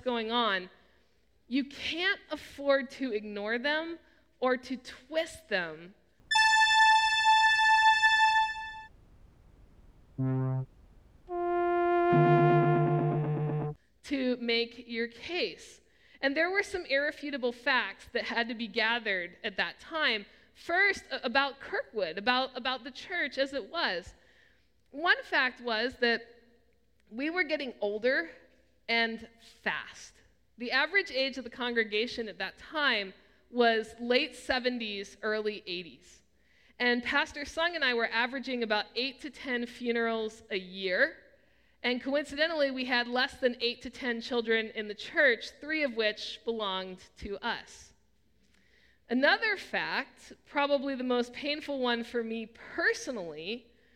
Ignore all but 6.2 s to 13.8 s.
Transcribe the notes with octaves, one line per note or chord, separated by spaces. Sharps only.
A5 A6
C3
F4
D3 D#3 B3